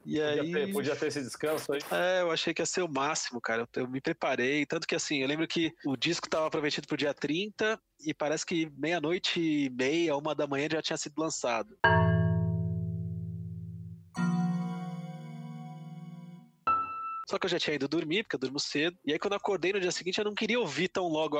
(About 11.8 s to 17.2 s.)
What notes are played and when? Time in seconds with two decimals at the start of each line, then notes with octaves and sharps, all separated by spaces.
11.84 F#2 A2 E3
14.15 D#3 F3 A#3 F#5 B5 C#6
16.67 E6